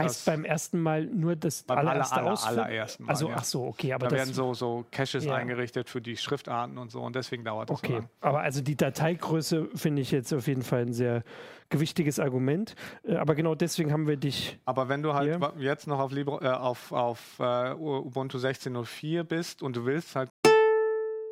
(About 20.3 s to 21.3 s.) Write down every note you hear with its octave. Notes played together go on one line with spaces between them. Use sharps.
A4